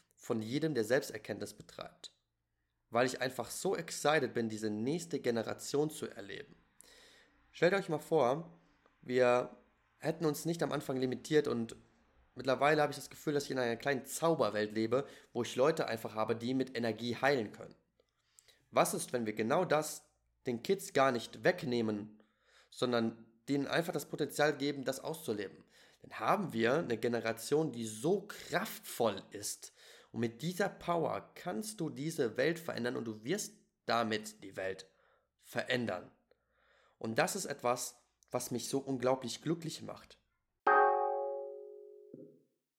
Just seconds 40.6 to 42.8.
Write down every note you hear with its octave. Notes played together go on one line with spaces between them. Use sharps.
F#4 G#4 C#5 G5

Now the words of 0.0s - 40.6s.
von jedem, der Selbsterkenntnis betreibt. Weil ich einfach so excited bin, diese nächste Generation zu erleben. Stellt euch mal vor, wir hätten uns nicht am Anfang limitiert und mittlerweile habe ich das Gefühl, dass ich in einer kleinen Zauberwelt lebe, wo ich Leute einfach habe, die mit Energie heilen können. Was ist, wenn wir genau das den Kids gar nicht wegnehmen, sondern denen einfach das Potenzial geben, das auszuleben? Dann haben wir eine Generation, die so kraftvoll ist, und mit dieser Power kannst du diese Welt verändern und du wirst damit die Welt verändern. Und das ist etwas, was mich so unglaublich glücklich macht.